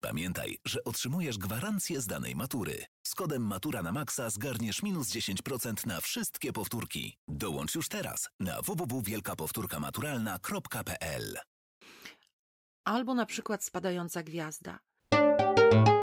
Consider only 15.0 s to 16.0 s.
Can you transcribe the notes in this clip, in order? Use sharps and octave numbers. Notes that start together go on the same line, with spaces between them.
D4
G4
A#4
A2
G#4